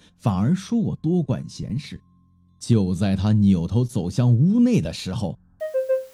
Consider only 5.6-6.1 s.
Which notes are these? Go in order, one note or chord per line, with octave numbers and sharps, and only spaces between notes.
D#5
C5
C5